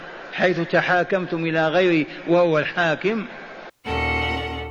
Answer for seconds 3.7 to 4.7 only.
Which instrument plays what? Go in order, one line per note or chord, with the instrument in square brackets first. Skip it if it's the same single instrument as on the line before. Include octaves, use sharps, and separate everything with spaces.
[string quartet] D#2 A#2 C#4 A4 A#4 F#5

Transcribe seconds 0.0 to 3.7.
حيث تحاكمتم إلى غيره وهو الحاكم.